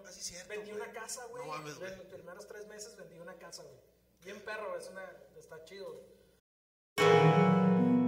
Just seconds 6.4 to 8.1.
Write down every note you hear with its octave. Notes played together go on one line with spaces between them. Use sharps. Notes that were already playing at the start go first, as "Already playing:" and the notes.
A#2 E3 F#4 G#4
D#3
F#3
B3